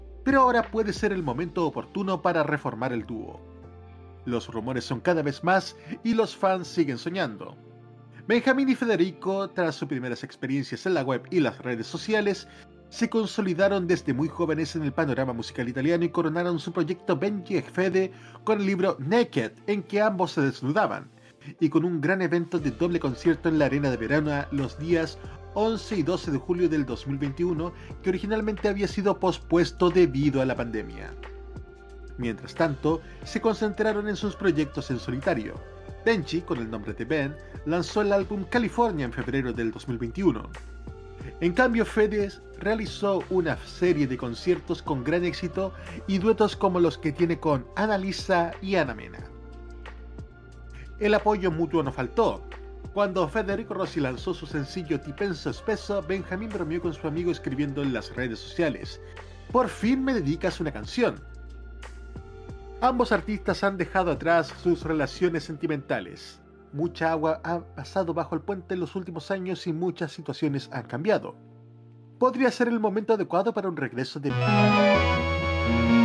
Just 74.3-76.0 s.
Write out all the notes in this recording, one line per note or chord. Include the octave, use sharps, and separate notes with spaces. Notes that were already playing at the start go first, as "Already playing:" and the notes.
Already playing: B2
E5
G#3
D#5
B3
D5
E2 C#5
E2
E2
A#2
A#3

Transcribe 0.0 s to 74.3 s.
pero ahora puede ser el momento oportuno para reformar el dúo. Los rumores son cada vez más y los fans siguen soñando. Benjamín y Federico, tras sus primeras experiencias en la web y las redes sociales, se consolidaron desde muy jóvenes en el panorama musical italiano y coronaron su proyecto Benji e Fede con el libro Naked, en que ambos se desnudaban, y con un gran evento de doble concierto en la Arena de Verona los días 11 y 12 de julio del 2021, que originalmente había sido pospuesto debido a la pandemia. Mientras tanto, se concentraron en sus proyectos en solitario. Benji, con el nombre de Ben, lanzó el álbum California en febrero del 2021. En cambio, Fedes realizó una serie de conciertos con gran éxito y duetos como los que tiene con Annalisa y Ana Mena. El apoyo mutuo no faltó. Cuando Federico Rossi lanzó su sencillo Ti penso espeso, Benjamín bromeó con su amigo escribiendo en las redes sociales: Por fin me dedicas una canción. Ambos artistas han dejado atrás sus relaciones sentimentales. Mucha agua ha pasado bajo el puente en los últimos años y muchas situaciones han cambiado. Podría ser el momento adecuado para un regreso de